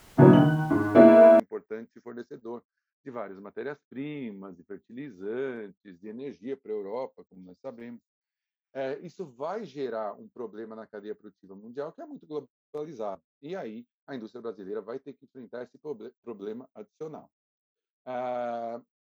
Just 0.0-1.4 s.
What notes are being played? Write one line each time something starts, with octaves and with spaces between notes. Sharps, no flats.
G2 B2 E3 F#3 A#3 B3
D#3 F#6 F#7
G#2
G#3 A#3 B3 E4 D5 E5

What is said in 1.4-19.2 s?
é importante fornecedor de várias matérias-primas, de fertilizantes, de energia para a Europa, como nós sabemos. É, isso vai gerar um problema na cadeia produtiva mundial que é muito globalizado. E aí a indústria brasileira vai ter que enfrentar esse problema adicional. Ah,